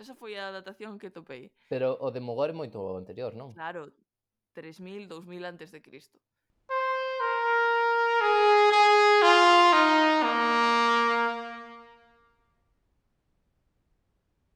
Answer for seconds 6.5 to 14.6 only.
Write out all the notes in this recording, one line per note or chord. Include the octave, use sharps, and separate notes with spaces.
C5
A#4
G#4
G#4
F4
D#4
A#3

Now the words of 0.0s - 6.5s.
Esa foi a datación que topei. Pero o de Mogor é moito anterior, non? Claro, 3000, 2000 antes de Cristo